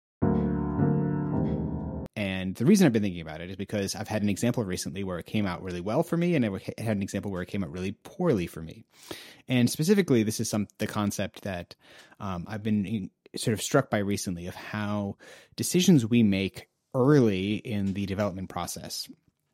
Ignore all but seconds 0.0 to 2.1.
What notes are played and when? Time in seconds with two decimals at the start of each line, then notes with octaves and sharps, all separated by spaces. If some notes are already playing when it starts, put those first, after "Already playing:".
0.22 D2 D3 F#3 A#3
0.77 D2 D3 F#3 A#3
1.32 E1 D2 C3 D#3